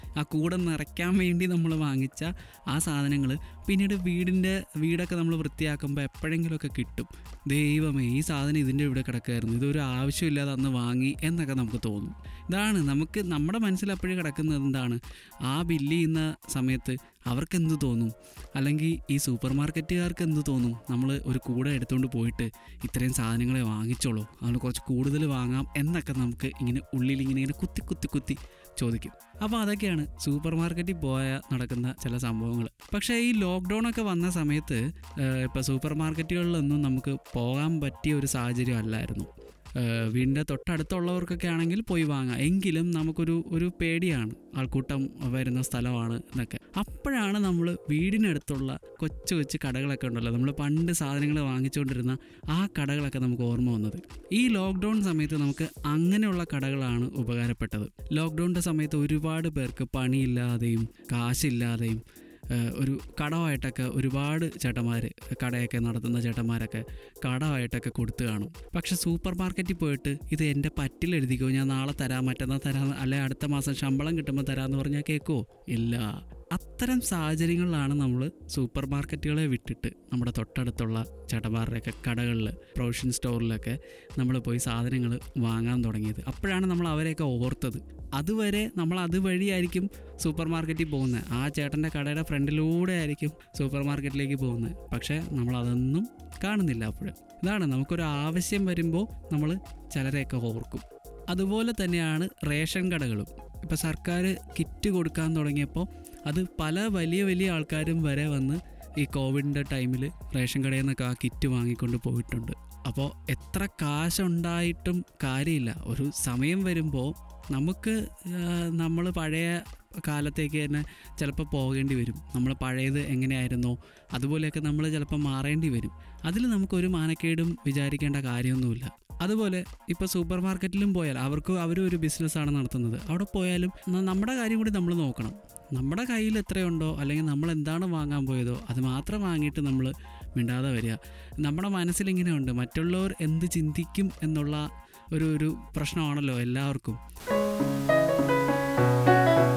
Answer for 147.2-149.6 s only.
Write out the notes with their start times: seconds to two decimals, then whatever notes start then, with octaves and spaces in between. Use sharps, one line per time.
147.27 B4
147.30 G#3 C#5
147.60 C#3
147.89 E3 D#5
148.09 C#5
148.19 C#3
148.29 B4
148.48 C#4
148.77 B2
149.06 C#4 F#4
149.26 E4
149.36 B2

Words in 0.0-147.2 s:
ആ കൂടെ നിറയ്ക്കാൻ വേണ്ടി നമ്മൾ വാങ്ങിച്ച ആ സാധനങ്ങൾ പിന്നീട് വീടിന്റെ വീടൊക്കെ നമ്മൾ വൃത്തിയാക്കുമ്പോൾ എപ്പോഴെങ്കിലുമൊക്കെ കിട്ടും. ദൈവമേ ഈ സാധനം ഇതിന്റെ ഇവിടെ കിടക്കുമായിരുന്നു ഇതൊരു ആവശ്യമില്ലാതെ അന്ന് വാങ്ങി എന്നൊക്കെ നമുക്ക് തോന്നും. ഇതാണ് നമുക്ക് നമ്മുടെ മനസ്സിൽ അപ്പോഴും കിടക്കുന്നത് എന്താണ്? ആ ബില്ല് ചെയ്യുന്ന സമയത്ത് അവർക്ക് എന്ത് തോന്നും? അല്ലെങ്കിൽ ഈ സൂപ്പർ മാർക്കറ്റുകാർക്ക് എന്ത് തോന്നും? നമ്മൾ ഒരു കൂടെ എടുത്തുകൊണ്ട് പോയിട്ട് ഇത്രയും സാധനങ്ങളെ വാങ്ങിച്ചോളൂ. അതുകൊണ്ട് കുറച്ച് കൂടുതൽ വാങ്ങാം എന്നൊക്കെ നമുക്ക് ഇങ്ങനെ ഉള്ളിൽ ഇങ്ങനെ ഇങ്ങനെ കുത്തി കുത്തി കുത്തി ചോദിക്കും. അപ്പോൾ അതൊക്കെയാണ് സൂപ്പർ മാർക്കറ്റിൽ പോയാൽ നടക്കുന്ന ചില സംഭവങ്ങൾ പക്ഷേ ഈ ലോക്ക്ഡൗൺ ഒക്കെ വന്ന സമയത്ത് ഇപ്പോൾ സൂപ്പർ മാർക്കറ്റുകളിലൊന്നും നമുക്ക് പോകാൻ പറ്റിയ ഒരു സാഹചര്യം അല്ലായിരുന്നു. വീടിന്റെ തൊട്ടടുത്തുള്ളവർക്കൊക്കെ ആണെങ്കിൽ പോയി വാങ്ങാം. എങ്കിലും നമുക്കൊരു ഒരു പേടിയാണ്. ആൾക്കൂട്ടം വരുന്ന സ്ഥലമാണ് എന്നൊക്കെ അപ്പോഴാണ് നമ്മൾ വീടിനടുത്തുള്ള കൊച്ചു കൊച്ചു കടകളൊക്കെ ഉണ്ടല്ലോ. നമ്മൾ പണ്ട് സാധനങ്ങൾ വാങ്ങിച്ചുകൊണ്ടിരുന്ന ആ കടകളൊക്കെ നമുക്ക് ഓർമ്മ വന്നത്. ഈ ലോക്ക്ഡൗൺ സമയത്ത് നമുക്ക് അങ്ങനെയുള്ള കടകളാണ് ഉപകാരപ്പെട്ടത്. ലോക്ക്ഡൗണിന്റെ സമയത്ത് ഒരുപാട് പേർക്ക് പണിയില്ലാതെയും കാശില്ലാതെയും ഒരു കടമായിട്ടൊക്കെ ഒരുപാട് ചേട്ടന്മാർ കടയൊക്കെ നടത്തുന്ന ചേട്ടന്മാരൊക്കെ കടമായിട്ടൊക്കെ കൊടുത്തു കാണും. പക്ഷെ സൂപ്പർ മാർക്കറ്റിൽ പോയിട്ട് ഇത് എന്റെ പറ്റിൽ എഴുതിക്കോ? ഞാൻ നാളെ തരാം മറ്റന്നാൾ തരാം അല്ലെ അടുത്ത മാസം ശമ്പളം കിട്ടുമ്പോൾ തരാമെന്ന് പറഞ്ഞാൽ കേൾക്കുമോ ഇല്ല. അത്തരം സാഹചര്യങ്ങളിലാണ് നമ്മൾ സൂപ്പർ മാർക്കറ്റുകളെ വിട്ടിട്ട് നമ്മുടെ തൊട്ടടുത്തുള്ള ചേട്ടന്മാരുടെയൊക്കെ കടകളിൽ പ്രൊവിഷൻ സ്റ്റോറിലൊക്കെ നമ്മൾ പോയി സാധനങ്ങൾ വാങ്ങാൻ തുടങ്ങിയത്. അപ്പോഴാണ് നമ്മൾ അവരെയൊക്കെ ഓർത്തത്. അതുവരെ നമ്മൾ അതുവഴിയായിരിക്കും സൂപ്പർ മാർക്കറ്റിൽ പോകുന്നത് ആ ചേട്ടന്റെ കടയുടെ ഫ്രണ്ടിലൂടെ ആയിരിക്കും സൂപ്പർ മാർക്കറ്റിലേക്ക് പോകുന്നത് പക്ഷേ നമ്മൾ അതൊന്നും കാണുന്നില്ല അപ്പോഴും. ഇതാണ് നമുക്കൊരു ആവശ്യം വരുമ്പോൾ നമ്മൾ ചിലരെയൊക്കെ ഓർക്കും. അതുപോലെ തന്നെയാണ് റേഷൻ കടകളും. ഇപ്പോൾ സർക്കാർ കിറ്റ് കൊടുക്കാൻ തുടങ്ങിയപ്പോൾ അത് പല വലിയ വലിയ ആൾക്കാരും വരെ വന്ന് ഈ കോവിഡിന്റെ ടൈമിൽ റേഷൻ കടയിൽ നിന്നൊക്കെ ആ കിറ്റ് വാങ്ങിക്കൊണ്ട് പോയിട്ടുണ്ട്. അപ്പോൾ എത്ര കാശുണ്ടായിട്ടും കാര്യമില്ല. ഒരു സമയം വരുമ്പോൾ നമുക്ക് നമ്മൾ പഴയ കാലത്തേക്ക് തന്നെ ചിലപ്പോൾ പോകേണ്ടി വരും. നമ്മൾ പഴയത് എങ്ങനെയായിരുന്നോ അതുപോലെയൊക്കെ നമ്മൾ ചിലപ്പോൾ മാറേണ്ടി വരും. അതിൽ നമുക്കൊരു മാനക്കേടും വിചാരിക്കേണ്ട കാര്യമൊന്നുമില്ല. അതുപോലെ ഇപ്പോൾ സൂപ്പർ മാർക്കറ്റിലും പോയാൽ അവർക്ക് അവരും ഒരു ബിസിനസ്സാണ് നടത്തുന്നത്. അവിടെ പോയാലും നമ്മുടെ കാര്യം കൂടി നമ്മൾ നോക്കണം. നമ്മുടെ കയ്യിൽ എത്രയുണ്ടോ അല്ലെങ്കിൽ നമ്മൾ എന്താണ് വാങ്ങാൻ പോയതോ അത് മാത്രം വാങ്ങിയിട്ട് നമ്മൾ മിണ്ടാതെ വരിക. നമ്മുടെ മനസ്സിലിങ്ങനെ ഉണ്ട് മറ്റുള്ളവർ എന്ത് ചിന്തിക്കും എന്നുള്ള ഒരു ഒരു പ്രശ്നമാണല്ലോ എല്ലാവർക്കും.